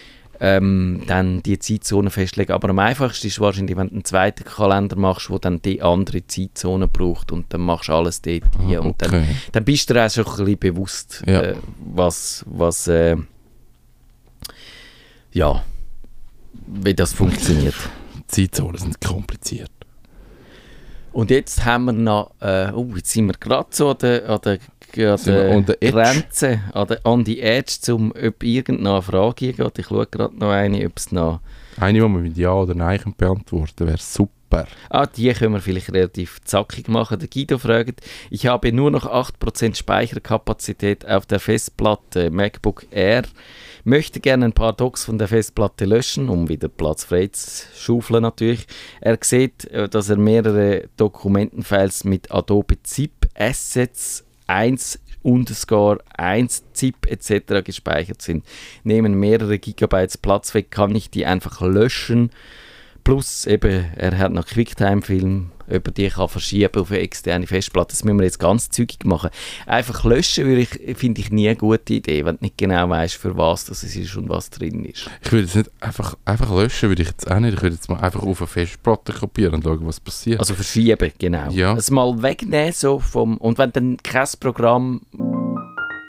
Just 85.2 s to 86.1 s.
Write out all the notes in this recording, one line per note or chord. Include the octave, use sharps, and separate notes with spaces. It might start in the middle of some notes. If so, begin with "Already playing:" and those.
Already playing: A#2 F3 C4
C6
D#6
F6
A#6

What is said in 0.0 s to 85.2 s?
ähm, dann die Zeitzone festlegen. Aber am einfachsten ist wahrscheinlich, wenn du einen zweiten Kalender machst, wo dann die andere Zeitzone braucht und dann machst du alles dort hier. Ah, okay. Und dann, dann bist du dir auch schon ein bisschen bewusst, ja. äh, was, was äh, ja, wie das funktioniert. Zeitzonen sind kompliziert. Und jetzt haben wir noch, äh, oh, jetzt sind wir gerade so an der, an der, an der Grenze, an, der, an die Edge, um ob irgendeine Frage geht. Ich schaue gerade noch eine, ob es noch... Eine, die man mit Ja oder Nein beantworten wäre super. Ah, die können wir vielleicht relativ zackig machen. Der Guido fragt, ich habe nur noch 8% Speicherkapazität auf der Festplatte MacBook Air möchte gerne ein paar Docs von der Festplatte löschen, um wieder Platz frei zu schaufeln natürlich. Er sieht, äh, dass er mehrere Dokumentenfiles mit Adobe ZIP Assets 1 underscore 1 ZIP etc. gespeichert sind. Nehmen mehrere Gigabytes Platz weg, kann ich die einfach löschen. Plus eben, er hat noch Quicktime-Film über die kann verschieben auf eine externe Festplatte. Das müssen wir jetzt ganz zügig machen. Einfach löschen ich, finde ich nie eine gute Idee, wenn du nicht genau weißt, für was das ist und was drin ist. Ich würde es nicht einfach, einfach löschen, würde ich jetzt auch nicht. Ich würde jetzt mal einfach auf eine Festplatte kopieren und schauen, was passiert. Also verschieben, genau. Ja. Es mal wegnehmen so vom, und wenn dann kein Programm